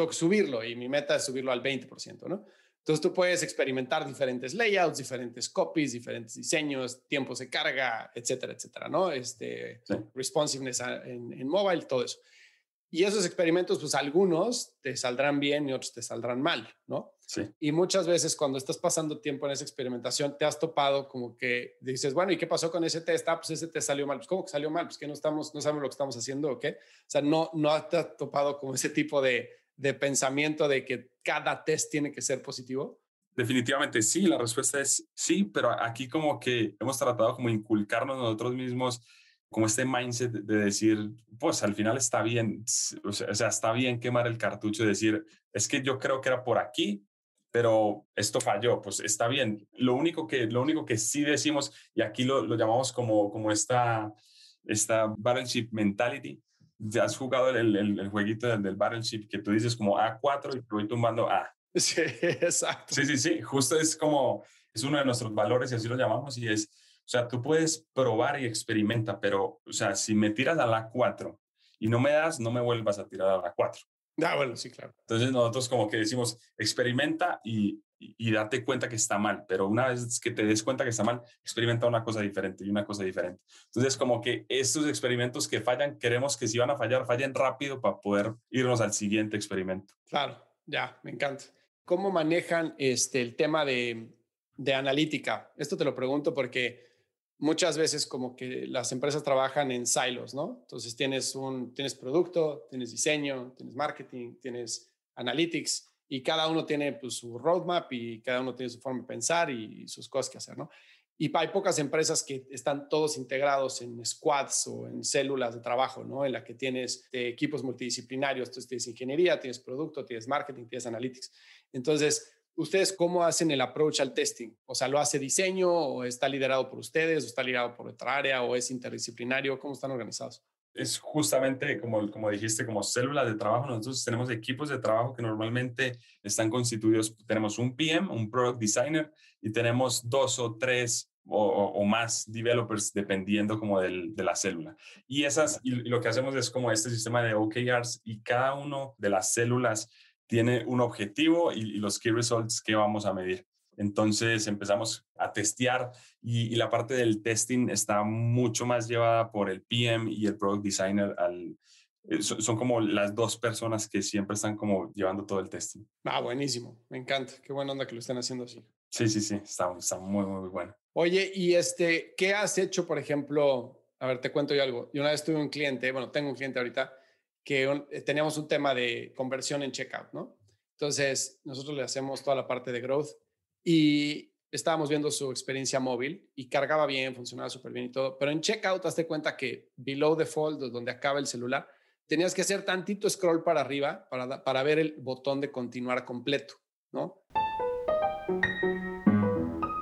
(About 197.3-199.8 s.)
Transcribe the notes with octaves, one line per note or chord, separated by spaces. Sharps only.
A5
B4
D#5
G5
F#3
A#6
F#3
G#2
B4
E2
D#6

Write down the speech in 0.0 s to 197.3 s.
tengo que subirlo y mi meta es subirlo al 20%, ¿no? Entonces tú puedes experimentar diferentes layouts, diferentes copies, diferentes diseños, tiempos de carga, etcétera, etcétera, ¿no? Este, responsiveness en, en mobile, todo eso. Y esos experimentos, pues algunos te saldrán bien y otros te saldrán mal, ¿no? Sí. Y muchas veces cuando estás pasando tiempo en esa experimentación, te has topado como que dices, bueno, ¿y qué pasó con ese test? Ah, pues ese test salió mal. Pues ¿cómo que salió mal? Pues que no estamos, no sabemos lo que estamos haciendo o qué. O sea, no, no te has topado como ese tipo de, de pensamiento de que cada test tiene que ser positivo. Definitivamente sí, la respuesta es sí, pero aquí como que hemos tratado como inculcarnos nosotros mismos como este mindset de decir, pues al final está bien, o sea, está bien quemar el cartucho y decir, es que yo creo que era por aquí, pero esto falló, pues está bien. Lo único que, lo único que sí decimos, y aquí lo, lo llamamos como, como esta, esta battleship mentality, ya has jugado el, el, el jueguito del, del, battleship que tú dices como A4 y te voy tumbando A. Sí, exacto. Sí, sí, sí, justo es como, es uno de nuestros valores y así lo llamamos y es o sea, tú puedes probar y experimenta, pero, o sea, si me tiras a la 4 y no me das, no me vuelvas a tirar a la 4. Ah, bueno, sí, claro. Entonces nosotros como que decimos, experimenta y, y, date cuenta que está mal, pero una vez que te des cuenta que está mal, experimenta una cosa diferente y una cosa diferente. Entonces como que estos experimentos que fallan, queremos que si van a fallar, fallen rápido para poder irnos al siguiente experimento. Claro, ya, me encanta. ¿Cómo manejan este, el tema de, de analítica? Esto te lo pregunto porque muchas veces como que las empresas trabajan en silos, ¿no? Entonces tienes un tienes producto, tienes diseño, tienes marketing, tienes analytics y cada uno tiene pues, su roadmap y cada uno tiene su forma de pensar y sus cosas que hacer, ¿no? Y hay pocas empresas que están todos integrados en squads o en células de trabajo, ¿no? En la que tienes equipos multidisciplinarios, entonces tienes ingeniería, tienes producto, tienes marketing, tienes analytics. Entonces, ¿Ustedes cómo hacen el approach al testing? O sea, ¿lo hace diseño o está liderado por ustedes o está liderado por otra área o es interdisciplinario? ¿Cómo están organizados? Es justamente como, como dijiste, como células de trabajo. Nosotros tenemos equipos de trabajo que normalmente están constituidos. Tenemos un PM, un Product Designer y tenemos dos o tres o, más developers dependiendo como de la célula. Y esas, y lo que hacemos es como este sistema de OKRs y cada uno de las células tiene un objetivo y, los key results que vamos a medir. Entonces empezamos a testear y, la parte del testing está mucho más llevada por el PM y el Product Designer. Al, eh, son, como las dos personas que siempre están como llevando todo el testing. Ah, buenísimo. Me encanta. Qué buena onda que lo estén haciendo así. Sí, sí, sí. Está, está muy, muy bueno. Oye, y este, ¿qué has hecho, por ejemplo? A ver, te cuento yo algo. Yo una vez tuve un cliente, bueno, tengo un cliente ahorita que eh, teníamos un tema de conversión en checkout, ¿no? Entonces, nosotros le hacemos toda la parte de growth y estábamos viendo su experiencia móvil y cargaba bien, funcionaba súper bien y todo, pero en checkout hazte cuenta que below the fold, donde acaba el celular, tenías que hacer tantito scroll para arriba para, para ver el botón de continuar completo, ¿no?